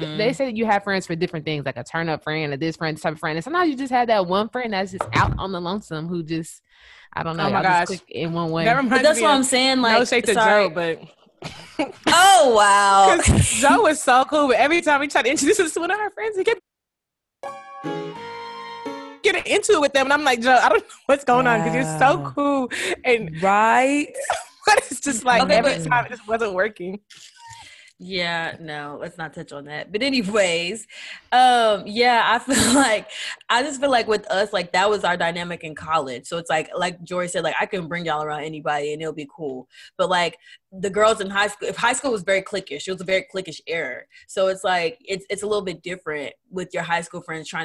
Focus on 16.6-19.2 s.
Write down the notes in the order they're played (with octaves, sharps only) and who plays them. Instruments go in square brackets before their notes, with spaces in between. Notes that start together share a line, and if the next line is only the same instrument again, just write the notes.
[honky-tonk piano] C#5 G5 C#6
[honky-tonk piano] D#3 E3 C#4 [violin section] G#4
[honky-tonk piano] G#1 [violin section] A#4 C6
[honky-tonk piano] C#4 A4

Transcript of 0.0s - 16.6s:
like they say that you have friends for different things, like a turn up friend, a this friend, this type of friend. And sometimes you just have that one friend that's just out on the lonesome who just I don't know. Oh my gosh. in one way. But that's what I'm saying. Like no shade to sorry. Joe, but oh wow, Joe was so cool. But every time we tried to introduce us to one of her friends, he kept